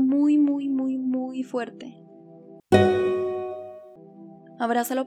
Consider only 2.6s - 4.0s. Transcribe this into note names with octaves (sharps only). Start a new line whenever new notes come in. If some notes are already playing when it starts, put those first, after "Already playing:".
F#4 D#5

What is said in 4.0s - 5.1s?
Abrázalo